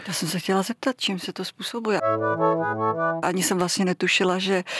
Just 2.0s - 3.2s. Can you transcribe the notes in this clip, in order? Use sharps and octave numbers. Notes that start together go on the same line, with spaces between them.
A2 C#5 E5
B4 D5
E3
A4 C#5
A2 G#4 B4
A4 C#5
E3
B4 D5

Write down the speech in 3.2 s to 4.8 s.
Ani jsem vlastně netušila, že